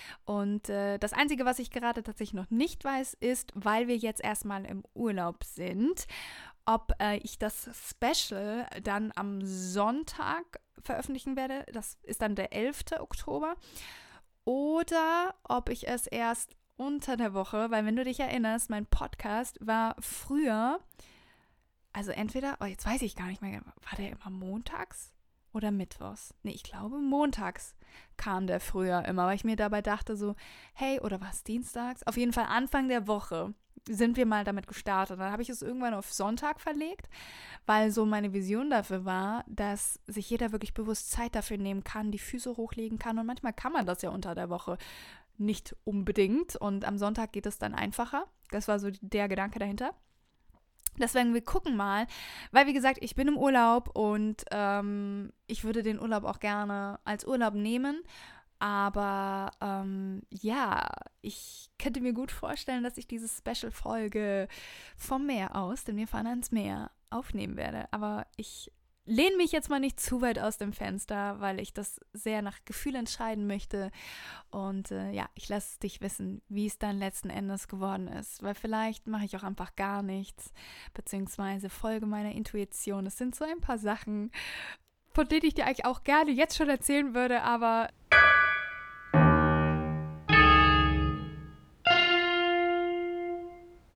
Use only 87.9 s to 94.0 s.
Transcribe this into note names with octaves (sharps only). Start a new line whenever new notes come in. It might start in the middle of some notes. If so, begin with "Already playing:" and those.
D6 F#6 G#6 B6 C#7 D7
D#2
C#2 F#2 D#3 G#4 A4 G#5
F4 F5